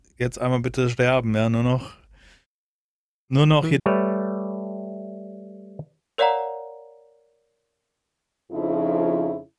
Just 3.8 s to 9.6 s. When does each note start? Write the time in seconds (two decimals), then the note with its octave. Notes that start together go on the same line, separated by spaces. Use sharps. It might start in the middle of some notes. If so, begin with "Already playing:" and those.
3.86 G3 A3 B4 C#5
6.18 A#4 C#5 D5 F5 F#5 A#5
8.51 F2 C#3 F3 D#4 E4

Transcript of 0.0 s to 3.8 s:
jetzt einmal bitte sterben, ja, nur noch nur noch hier Mhm.